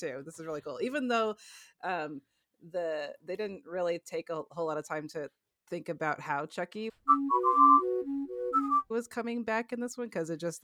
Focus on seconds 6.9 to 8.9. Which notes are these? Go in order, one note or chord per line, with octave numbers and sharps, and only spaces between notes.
C#4 D6 E6
F#4 B4 B5 C#6
C6 D6
C#4
F#4 B4
C#4
F#4 B4
C#4 E6
D#6
D6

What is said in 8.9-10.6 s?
was coming back in this one because it just